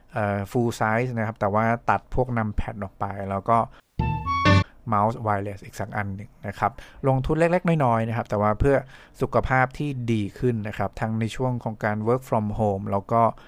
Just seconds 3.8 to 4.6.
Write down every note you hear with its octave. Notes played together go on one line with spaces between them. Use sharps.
D2 A#2 D#3 A5
F2 C#6
G2 C#3 F3 B3 D4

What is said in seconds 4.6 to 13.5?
เมาส์ไวเลสอีกสักอันหนึ่งนะครับลงทุนเล็ก ๆ น้อยๆนะครับ แต่ว่าเพื่อ สุขภาพที่ดีขึ้นนะครับ ทั้งในช่วงของการ work from home แล้วก็